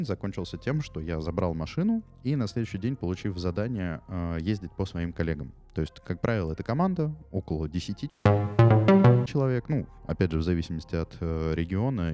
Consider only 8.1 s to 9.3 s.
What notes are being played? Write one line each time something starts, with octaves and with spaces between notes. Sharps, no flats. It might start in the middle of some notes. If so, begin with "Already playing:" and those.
G#2
A#2
A2
G3
B2